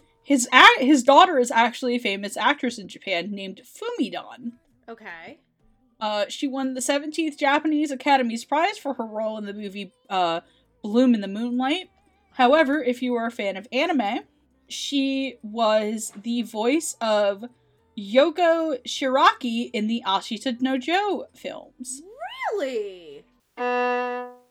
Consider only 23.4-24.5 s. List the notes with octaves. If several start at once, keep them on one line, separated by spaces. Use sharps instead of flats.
B3